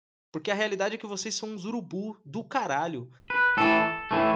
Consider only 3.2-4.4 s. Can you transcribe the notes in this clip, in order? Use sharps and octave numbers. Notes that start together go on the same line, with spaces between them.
B4
A2 E3 A3 A4
A2 E3 A3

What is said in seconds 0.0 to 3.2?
Porque a realidade é que vocês são uns urubu do caralho.